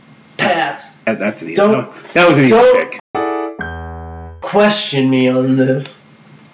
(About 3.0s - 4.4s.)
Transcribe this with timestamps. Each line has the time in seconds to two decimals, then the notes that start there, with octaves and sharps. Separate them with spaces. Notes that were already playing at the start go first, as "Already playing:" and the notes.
3.15 E4 G#4 A4 D5 F#5
3.59 E2 G6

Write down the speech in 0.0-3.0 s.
Pats. That, that's an easy. Don't- that was an easy Don't pick.